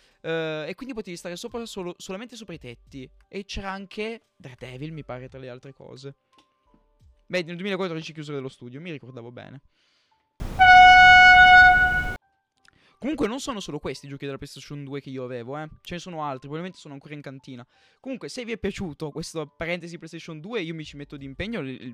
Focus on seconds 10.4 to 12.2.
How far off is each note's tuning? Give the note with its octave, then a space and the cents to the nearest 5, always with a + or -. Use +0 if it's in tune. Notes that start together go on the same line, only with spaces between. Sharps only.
F#5 -15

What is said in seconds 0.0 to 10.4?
Uh, e quindi potevi stare sopra solo, solamente sopra i tetti. E c'era anche Daredevil, mi pare, tra le altre cose. Beh, nel 2014 chiusura dello studio, mi ricordavo bene.